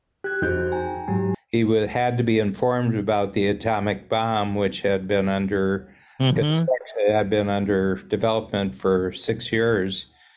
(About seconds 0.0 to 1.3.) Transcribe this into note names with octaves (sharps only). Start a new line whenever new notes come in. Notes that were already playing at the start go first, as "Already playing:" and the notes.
G4 F#6 G#6
F2 D#4 F#4 G#4 C5 G6
G5 G#5 A#5
G#2 F#3 G4 G#5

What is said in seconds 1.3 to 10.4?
he wa had to be informed about the atomic bomb, which had been under Mhm. had been under development for six years,